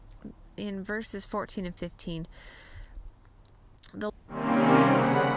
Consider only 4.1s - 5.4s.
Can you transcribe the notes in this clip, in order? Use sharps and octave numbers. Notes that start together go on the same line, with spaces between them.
C3 D#3 G3 A#3 C4 C#4
C#3 F#5 B5